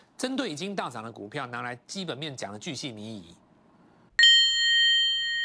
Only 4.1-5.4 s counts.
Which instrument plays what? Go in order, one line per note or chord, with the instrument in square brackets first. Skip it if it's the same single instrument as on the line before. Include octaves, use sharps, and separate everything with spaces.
[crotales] A#6 G7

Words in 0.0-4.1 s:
针对已经大涨的股票拿来基本面讲的巨细靡遗，